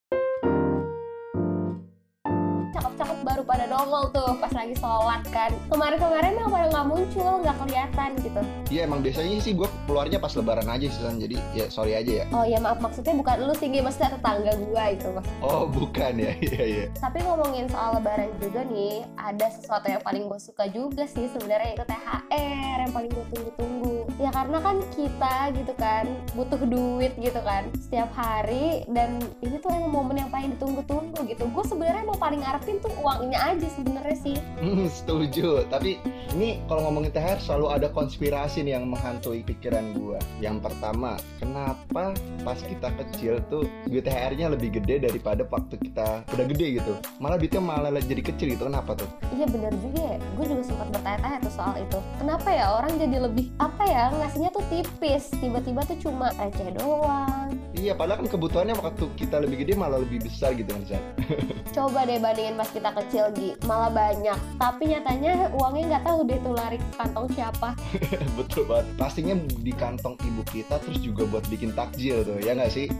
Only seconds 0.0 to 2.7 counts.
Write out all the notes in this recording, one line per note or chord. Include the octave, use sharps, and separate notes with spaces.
C5
F2 D#3 G3 D4 F4 A#4
G2 F3 A3 D4
G2 F3 A3 D4 A5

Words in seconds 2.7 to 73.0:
cakep-cakep baru pada nongol tuh pas lagi sholat kan. Kemarin-kemarin emang pada nggak muncul, nggak kelihatan gitu. Iya emang biasanya sih gue keluarnya pas lebaran aja sih jadi ya sorry aja ya Oh ya maaf maksudnya bukan lu tinggi maksudnya tetangga gua itu mas. oh bukan ya iya iya Tapi ngomongin soal lebaran juga nih, ada sesuatu yang paling gue suka juga sih sebenarnya itu THR yang paling gue tunggu-tunggu. Ya karena kan kita gitu kan butuh duit gitu kan setiap hari dan ini tuh emang momen yang paling ditunggu-tunggu gitu. Gue sebenarnya mau paling ngarepin tuh uang ini aja sebenarnya sih. Hmm, setuju. Tapi ini kalau ngomongin THR selalu ada konspirasi nih yang menghantui pikiran gua. Yang pertama, kenapa pas kita kecil tuh duit THR-nya lebih gede daripada waktu kita udah gede gitu? Malah duitnya malah jadi kecil gitu. Kenapa tuh? Iya bener juga ya, gue juga sempat bertanya-tanya tuh soal itu. Kenapa ya orang jadi lebih apa ya ngasihnya tuh tipis, tiba-tiba tuh cuma receh doang. Iya, padahal kan kebutuhannya waktu kita lebih gede malah lebih besar gitu kan, San. Coba deh bandingin pas kita kecil Gi, malah banyak. Tapi nyatanya uangnya nggak tahu deh tuh lari ke kantong siapa. Betul banget. Pastinya di kantong ibu kita terus juga buat bikin takjil tuh, ya nggak sih?